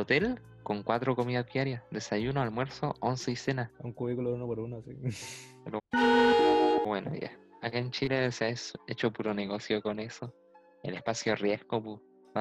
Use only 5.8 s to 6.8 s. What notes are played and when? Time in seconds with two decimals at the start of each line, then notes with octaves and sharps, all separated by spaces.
5.93 B3 G#4 A#4 A#5 F#6
6.39 D#4 F#4